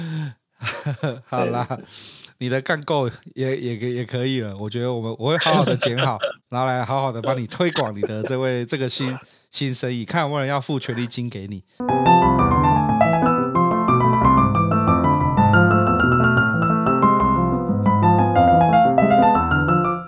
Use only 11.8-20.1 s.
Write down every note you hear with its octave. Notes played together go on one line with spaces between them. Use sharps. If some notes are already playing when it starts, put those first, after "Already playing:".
Already playing: B3
C3 G#5
F3 A5
C2 B5
E2 D6
D3 C6
A5
A3 G#5
A2 G#5
E3 E5
G#5
B3 E6
C3
F3 C6
A3 C6
B2 D6
B5
A3
B5
C2 C6
G#2 D6
E3 D6
A3 E6
F2 D6
D3 B5
F1 B5
G#2 A5
F3 F6
A3 E6
E2 E6
B2 F6
E6
A3 F6
A2 F6
E3
E6
A3
C3 E6
G#3 C6
C2 C6
F3
B3
G#2
G#2 B5
F3 A5
B3 G#5
F2 F5
E3 F5
G#5
A3 F5
C3
G#3 E5
F5
B3 A5
E2 E6
D3 F6
F3 E6
D6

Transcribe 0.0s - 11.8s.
好啦。你的干够也也也可以了，我觉得我们我会好好的剪好，然后来好好的帮你推广你的这位这个新新生意，看有没有人要付权利金给你，